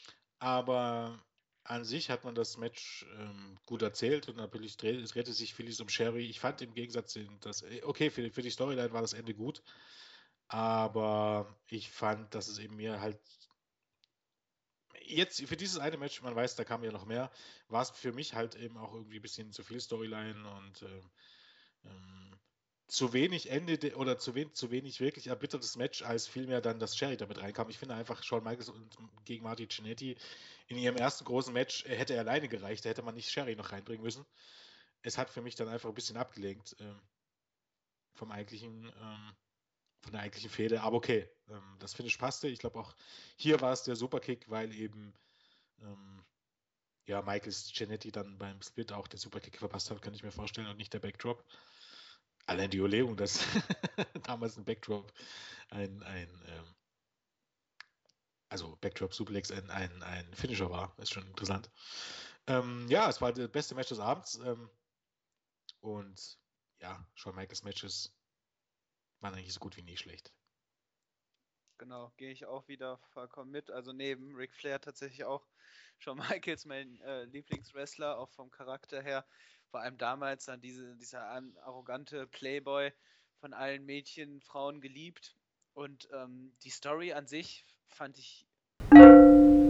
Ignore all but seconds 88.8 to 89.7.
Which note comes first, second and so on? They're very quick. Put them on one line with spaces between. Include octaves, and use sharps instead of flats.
D4 F5 C5 B4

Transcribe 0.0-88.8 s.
Aber an sich hat man das Match ähm, gut erzählt und natürlich dreh, drehte sich vieles um Sherry. Ich fand im Gegensatz, dass, äh, okay, für, für die Storyline war das Ende gut, aber ich fand, dass es eben mir halt jetzt für dieses eine Match, man weiß, da kam ja noch mehr, war es für mich halt eben auch irgendwie ein bisschen zu viel Storyline und ähm, ähm, zu wenig Ende oder zu wenig, zu wenig wirklich erbittertes Match, als vielmehr dann, dass Sherry damit reinkam. Ich finde einfach, Shawn Michaels und gegen Marty Cinetti in ihrem ersten großen Match äh, hätte er alleine gereicht, da hätte man nicht Sherry noch reinbringen müssen. Es hat für mich dann einfach ein bisschen abgelenkt ähm, vom eigentlichen, ähm, von der eigentlichen Fehde. Aber okay, ähm, das Finish passte. Ich glaube auch hier war es der Superkick, weil eben ähm, ja, Michaels Cinetti dann beim Split auch der Superkick verpasst hat, kann ich mir vorstellen, und nicht der Backdrop. Allein die Überlegung, dass damals ein Backdrop ein, ein ähm, also Backdrop Suplex ein, ein, ein Finisher war, ist schon interessant. Ähm, ja, es war das beste Match des Abends. Ähm, und ja, Shawn Michaels Matches waren eigentlich so gut wie nie schlecht. Genau, gehe ich auch wieder vollkommen mit. Also neben Ric Flair tatsächlich auch Shawn Michaels mein äh, Lieblingswrestler, auch vom Charakter her. Vor allem damals dann diese, dieser arrogante Playboy von allen Mädchen, Frauen geliebt. Und ähm, die Story an sich fand ich